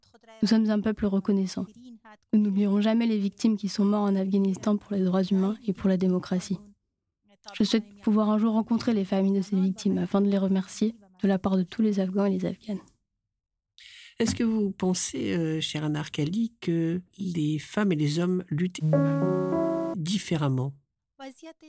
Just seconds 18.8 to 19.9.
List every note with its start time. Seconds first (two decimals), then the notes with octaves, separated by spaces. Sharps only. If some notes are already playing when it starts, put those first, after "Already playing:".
Already playing: D#3
18.93 C#4
19.22 F#3
19.52 E4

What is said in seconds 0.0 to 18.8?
Nous sommes un peuple reconnaissant. Nous n'oublierons jamais les victimes qui sont mortes en Afghanistan pour les droits humains et pour la démocratie. Je souhaite pouvoir un jour rencontrer les familles de ces victimes afin de les remercier de la part de tous les Afghans et les Afghanes. Est-ce que vous pensez, euh, cher Anar Kali, que les femmes et les hommes luttent